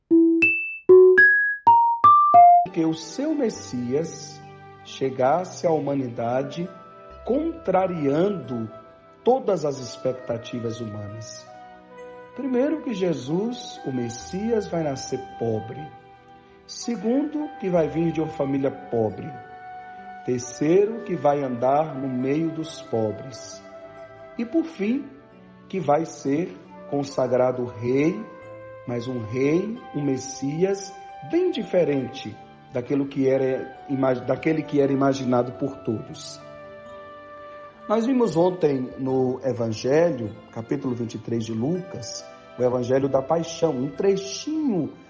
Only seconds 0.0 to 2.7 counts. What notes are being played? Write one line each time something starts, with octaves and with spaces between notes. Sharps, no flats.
E4
E7
F#4
G#6
A#5
D6
F5